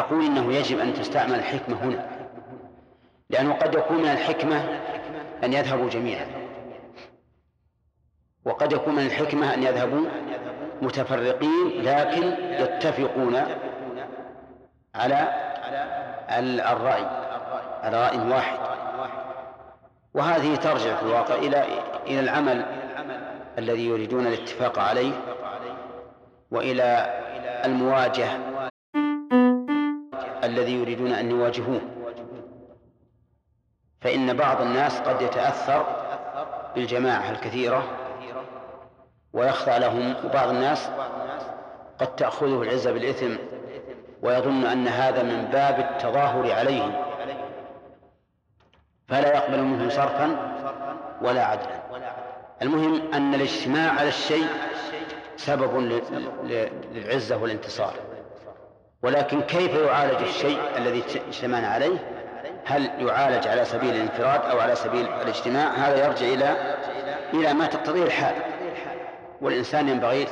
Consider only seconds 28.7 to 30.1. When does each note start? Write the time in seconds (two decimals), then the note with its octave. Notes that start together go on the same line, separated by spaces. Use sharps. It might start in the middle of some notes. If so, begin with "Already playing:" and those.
28.95 D4
29.31 B3
29.68 D4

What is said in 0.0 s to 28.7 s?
أقول إنه يجب أن تستعمل الحكمة هنا. لأنه قد يكون من الحكمة أن يذهبوا جميعا. وقد يكون من الحكمة أن يذهبوا متفرقين لكن يتفقون على الرأي على رأي واحد. وهذه ترجع في الواقع إلى إلى العمل الذي يريدون الاتفاق عليه وإلى المواجهة